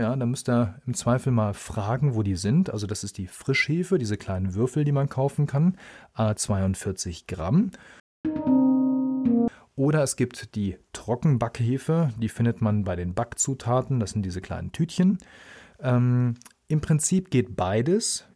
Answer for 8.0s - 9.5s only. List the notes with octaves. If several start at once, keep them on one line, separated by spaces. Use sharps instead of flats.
D#4
D4
C4
A#3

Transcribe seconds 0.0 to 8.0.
Ja, da müsst ihr im Zweifel mal fragen, wo die sind. Also das ist die Frischhefe, diese kleinen Würfel, die man kaufen kann. A 42 Gramm.